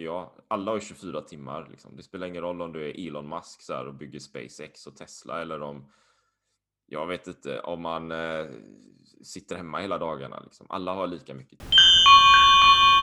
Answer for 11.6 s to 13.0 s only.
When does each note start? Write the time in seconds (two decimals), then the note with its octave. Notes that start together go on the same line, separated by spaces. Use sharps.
11.72 G7
11.78 G6 F#7
12.06 C#6
12.34 G6
12.62 C#6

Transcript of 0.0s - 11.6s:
jag. Alla har 24 timmar liksom. Det spelar ingen roll om du är Elon Musk så här, och bygger SpaceX och Tesla eller om jag vet inte om man eh, sitter hemma hela dagarna. Liksom. Alla har lika mycket